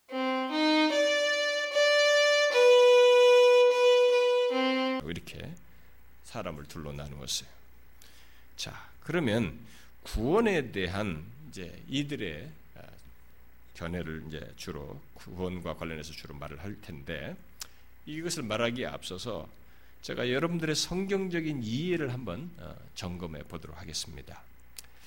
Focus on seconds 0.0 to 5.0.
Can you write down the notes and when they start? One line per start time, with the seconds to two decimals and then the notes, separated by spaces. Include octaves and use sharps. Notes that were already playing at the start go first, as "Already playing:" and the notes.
0.11 C4
0.51 D#4
0.92 D5
1.72 D5
2.52 B4
3.71 B4
4.12 B4
4.52 C4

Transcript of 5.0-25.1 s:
이렇게 사람을 둘로 나누었어요. 자, 그러면 구원에 대한 이제 이들의 아, 견해를 이제 주로 구원과 관련해서 주로 말을 할 텐데 이것을 말하기에 앞서서 제가 여러분들의 성경적인 이해를 한번 어, 점검해 보도록 하겠습니다.